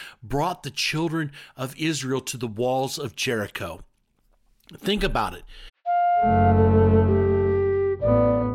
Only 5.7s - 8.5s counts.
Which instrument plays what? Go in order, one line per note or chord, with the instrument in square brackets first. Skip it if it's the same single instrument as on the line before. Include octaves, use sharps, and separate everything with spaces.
[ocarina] F5
[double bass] F#1 A3
[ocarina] A4
G4
[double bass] A1 B3 [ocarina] D5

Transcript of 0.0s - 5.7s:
brought the children of Israel to the walls of Jericho. Think about it.